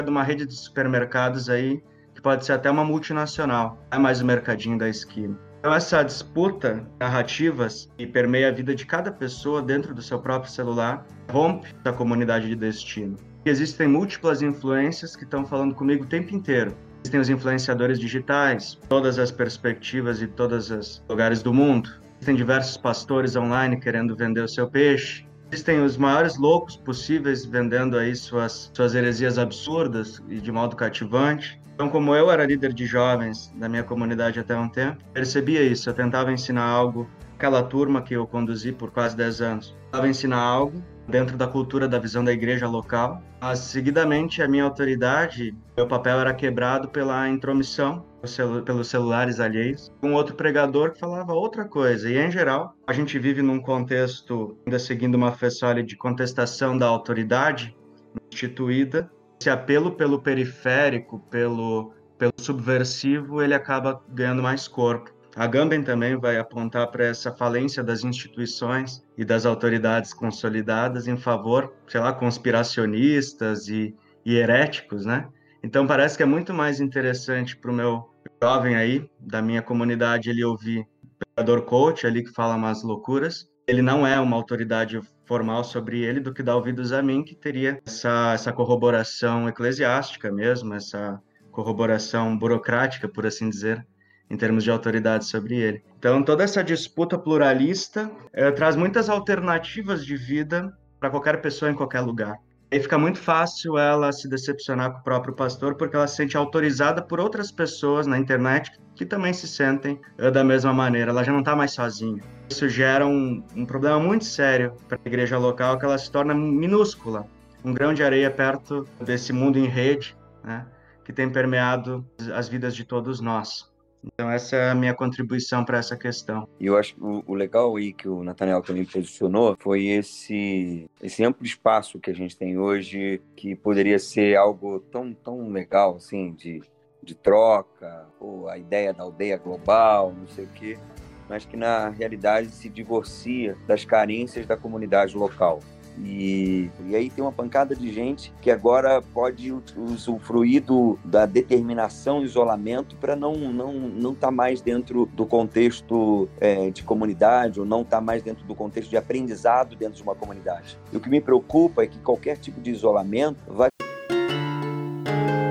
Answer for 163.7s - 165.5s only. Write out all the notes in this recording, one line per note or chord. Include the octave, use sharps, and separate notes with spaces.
C#5
F4 A#5
D3 A4 B5
A4
D3 G#3
C5